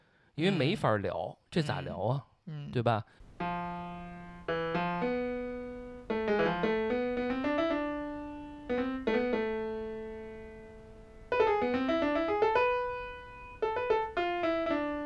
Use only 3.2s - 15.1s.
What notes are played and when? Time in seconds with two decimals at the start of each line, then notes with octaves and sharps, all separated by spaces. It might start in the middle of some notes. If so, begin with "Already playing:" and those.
3.40 F3
4.48 E3
4.75 F3
5.02 B3
6.10 A3
6.28 G#3
6.39 E3
6.45 F3
6.63 A3
6.90 B3
7.17 B3
7.30 C4
7.44 D4
7.58 E4
7.70 D4
8.69 B3
8.78 C4
9.07 A3
9.14 B3
9.33 A3
11.32 B4
11.40 A4
11.47 G#4
11.62 B3
11.74 C4
11.88 E4
12.02 D4
12.15 E4
12.28 G#4
12.42 A4
12.55 B4
13.62 A4
13.76 B4
13.90 A4
14.17 F4
14.43 E4
14.66 E4
14.71 D4